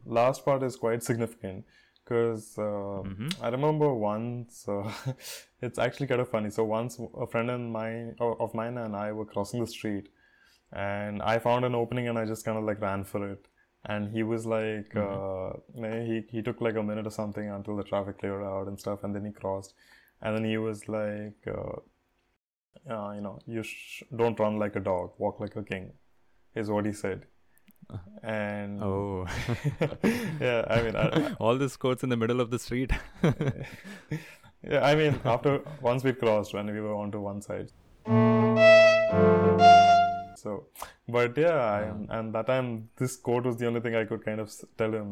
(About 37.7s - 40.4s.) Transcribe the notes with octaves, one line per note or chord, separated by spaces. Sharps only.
A#2 A3
E5
G2 D3 F3 A3
F5